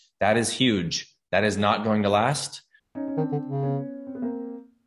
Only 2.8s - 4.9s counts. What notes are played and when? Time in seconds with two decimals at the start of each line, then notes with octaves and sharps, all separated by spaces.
2.95 C#4 D#4
3.08 C#4
3.17 D#3 C4 D4
3.32 D3
3.47 C#3
3.63 B3 C#4
4.07 C4
4.15 B3
4.22 A#3 C4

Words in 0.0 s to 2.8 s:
That is huge. That is not going to last.